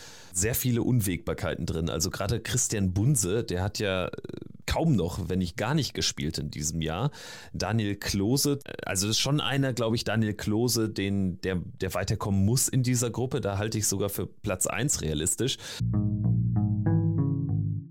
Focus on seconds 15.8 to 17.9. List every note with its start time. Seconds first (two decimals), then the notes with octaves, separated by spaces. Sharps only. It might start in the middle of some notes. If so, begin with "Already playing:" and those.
Already playing: A#1
15.94 G#2
16.24 A#1
16.56 G#2
16.86 G#1 E3
17.18 C#3
17.49 G#1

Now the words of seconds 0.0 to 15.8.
sehr viele Unwägbarkeiten drin. Also gerade Christian Bunse, der hat ja äh, kaum noch, wenn nicht gar nicht gespielt in diesem Jahr. Daniel Klose, also das ist schon einer, glaube ich, Daniel Klose, den, der, der weiterkommen muss in dieser Gruppe. Da halte ich sogar für Platz 1 realistisch.